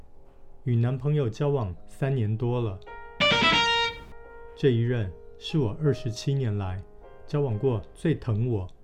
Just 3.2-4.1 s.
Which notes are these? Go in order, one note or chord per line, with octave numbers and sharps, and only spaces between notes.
D5
A#4
E4
A#4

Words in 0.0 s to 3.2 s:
与男朋友交往三年多了，